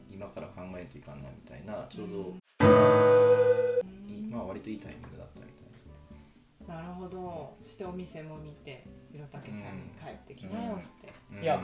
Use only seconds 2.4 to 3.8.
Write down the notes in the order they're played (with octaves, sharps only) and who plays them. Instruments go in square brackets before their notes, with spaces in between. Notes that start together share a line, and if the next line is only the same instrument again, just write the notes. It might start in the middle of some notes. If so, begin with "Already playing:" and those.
[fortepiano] A2 D#3 D#4 [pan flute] B4